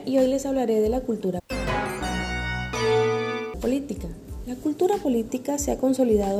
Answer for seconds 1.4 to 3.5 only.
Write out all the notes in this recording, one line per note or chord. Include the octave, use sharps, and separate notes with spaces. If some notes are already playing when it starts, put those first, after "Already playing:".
G#1 C5 E7
C3 G#3 C#4 F#4 B4
F#4 C7 D7
B1 F#5 A#5
A#2 B3 D#4 A4 D6